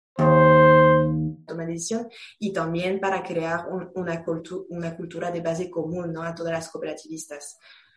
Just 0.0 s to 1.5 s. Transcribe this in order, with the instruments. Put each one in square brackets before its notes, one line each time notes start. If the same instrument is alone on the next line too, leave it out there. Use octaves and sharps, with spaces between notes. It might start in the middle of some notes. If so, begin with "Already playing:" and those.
[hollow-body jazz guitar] D#2 [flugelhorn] C5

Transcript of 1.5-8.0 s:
toma de decisión y también para crear una, una cultura de base común ¿no? a todas las cooperativistas